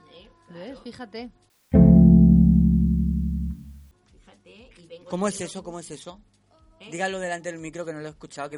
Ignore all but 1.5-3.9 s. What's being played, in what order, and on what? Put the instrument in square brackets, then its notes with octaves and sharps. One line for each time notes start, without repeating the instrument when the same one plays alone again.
[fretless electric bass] C#2 F3 A3 C4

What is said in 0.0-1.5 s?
¿eh? ¿Ves? Fíjate.